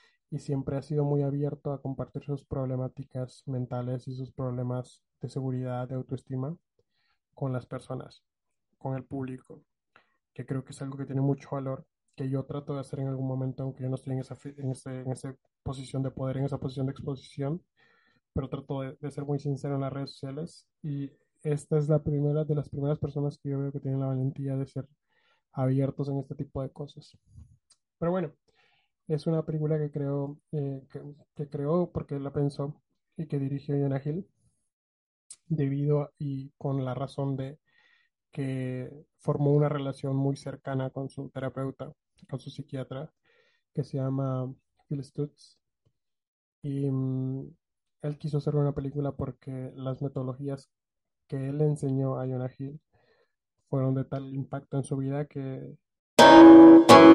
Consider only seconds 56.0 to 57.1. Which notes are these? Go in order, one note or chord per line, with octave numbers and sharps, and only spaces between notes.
E2 C#3 E3 D#4
F#2 E3 C#4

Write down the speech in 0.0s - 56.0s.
y siempre ha sido muy abierto a compartir sus problemáticas mentales y sus problemas de seguridad, de autoestima con las personas, con el público, que creo que es algo que tiene mucho valor, que yo trato de hacer en algún momento, aunque yo no estoy en esa, en ese- en esa posición de poder, en esa posición de exposición, pero trato de, de ser muy sincero en las redes sociales y esta es la primera de las primeras personas que yo veo que tienen la valentía de ser abiertos en este tipo de cosas. Pero bueno, es una película que creo, eh, que, creó porque la pensó y que dirigió Jonah Hill debido y con la razón de que formó una relación muy cercana con su terapeuta, con su psiquiatra, que se llama Phil Stutz. Y mm, él quiso hacer una película porque las metodologías que él enseñó a Jonah Hill fueron de tal impacto en su vida que